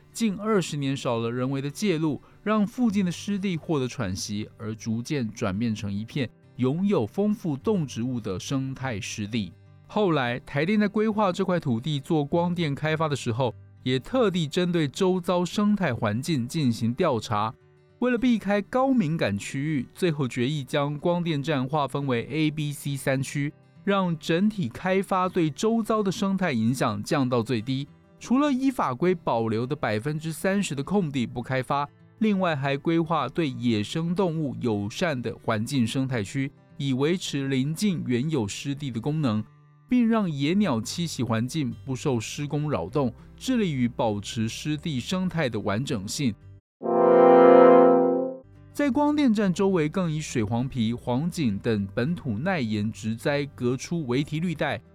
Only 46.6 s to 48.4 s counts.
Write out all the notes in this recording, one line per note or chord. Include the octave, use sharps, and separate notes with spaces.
C3 F3 A#3 C4 B4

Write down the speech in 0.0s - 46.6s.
近二十年少了人为的介入，让附近的湿地获得喘息，而逐渐转变成一片拥有丰富动植物的生态湿地。后来台电在规划这块土地做光电开发的时候，也特地针对周遭生态环境进行调查。为了避开高敏感区域，最后决议将光电站划分为 A、B、C 三区，让整体开发对周遭的生态影响降到最低。除了依法规保留的百分之三十的空地不开发，另外还规划对野生动物友善的环境生态区，以维持邻近原有湿地的功能，并让野鸟栖息环境不受施工扰动，致力于保持湿地生态的完整性。